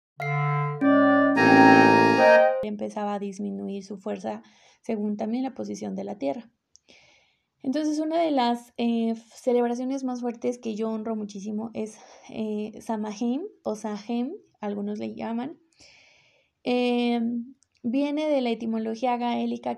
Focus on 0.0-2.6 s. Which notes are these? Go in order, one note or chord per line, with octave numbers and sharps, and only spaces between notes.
D3 F5 C7
A2 G#3 C#4 D5
A1 A#3 C4 D#4 G#5 A#5
C5 D#5 G5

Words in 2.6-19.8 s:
empezaba a disminuir su fuerza según también la posición de la Tierra. Entonces, una de las eh, celebraciones más fuertes que yo honro muchísimo es eh, Samhain o Sahem, algunos le llaman. Eh, viene de la etimología gaélica